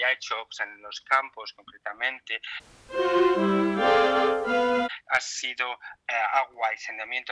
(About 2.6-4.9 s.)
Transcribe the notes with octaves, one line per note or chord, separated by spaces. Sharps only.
F4 F#4 C5
G3 E4
C4 G#4 A4 D5 F5 G5
B3 B4 F5